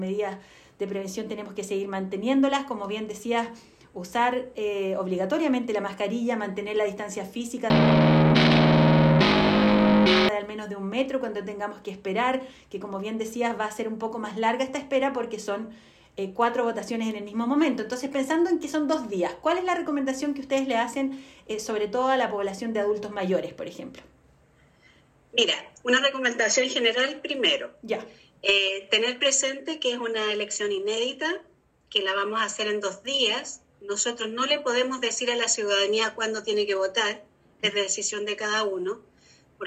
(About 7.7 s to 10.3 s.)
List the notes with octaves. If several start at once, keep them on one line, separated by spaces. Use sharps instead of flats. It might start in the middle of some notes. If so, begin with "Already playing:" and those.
Already playing: D#3 A#3 F#4
D#3 A#3 F#4
G#2 G#3 F#4
G#3 F#4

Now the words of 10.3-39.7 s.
de al menos de un metro cuando tengamos que esperar, que como bien decías va a ser un poco más larga esta espera porque son eh, cuatro votaciones en el mismo momento. Entonces, pensando en que son dos días, ¿cuál es la recomendación que ustedes le hacen, eh, sobre todo a la población de adultos mayores, por ejemplo? Mira, una recomendación general primero. Ya. Eh, tener presente que es una elección inédita, que la vamos a hacer en dos días. Nosotros no le podemos decir a la ciudadanía cuándo tiene que votar, es decisión de cada uno. Por